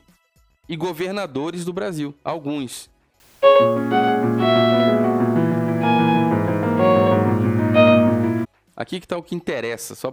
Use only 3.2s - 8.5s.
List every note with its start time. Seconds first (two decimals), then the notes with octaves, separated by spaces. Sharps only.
3.43 G#4 C#5
3.60 A#2
3.76 C#4
3.91 G#3 F#5
4.07 G#4
4.23 A#2
4.40 F#4 E5
4.55 A#2
4.72 B3
4.88 G#3
5.04 F#4
5.20 A#2
5.36 E3
5.51 E3
5.68 E4
5.83 A#3 G#5
5.99 E3
6.15 E3
6.31 G#2
6.48 G#2
6.63 A#3
6.79 F#3 C#5
6.95 G#2
7.11 G#2
7.27 A#2
7.44 A#2
7.59 D#4
7.75 A#3 D#5
7.91 A#2
8.07 A#2
8.23 E4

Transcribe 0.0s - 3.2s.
E governadores do Brasil, alguns.